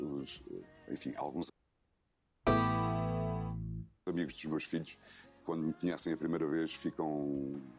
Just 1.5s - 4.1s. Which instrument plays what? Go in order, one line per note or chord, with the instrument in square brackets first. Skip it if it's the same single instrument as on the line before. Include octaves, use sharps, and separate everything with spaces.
[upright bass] A1 E3 [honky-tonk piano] A3 B3 E4 [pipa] G4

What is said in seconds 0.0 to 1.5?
os- enfim, alguns